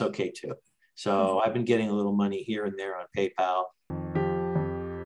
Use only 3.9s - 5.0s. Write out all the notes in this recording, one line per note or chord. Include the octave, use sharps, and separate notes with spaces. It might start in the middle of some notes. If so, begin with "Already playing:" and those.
Already playing: F2 D#3
F3 G4
F2